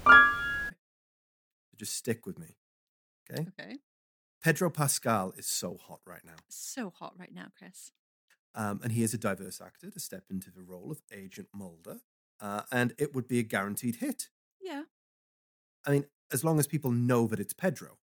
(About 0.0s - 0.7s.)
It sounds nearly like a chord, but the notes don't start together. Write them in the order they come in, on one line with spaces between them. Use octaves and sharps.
D6 F6 G#6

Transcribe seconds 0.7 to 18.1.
so just stick with me. Okay, Okay. Pedro Pascal is so hot right now, So hot right now, Chris. um, and he is a diverse actor to step into the role of Agent Mulder, uh, and it would be a guaranteed hit. Yeah. I mean, as long as people know that it's Pedro,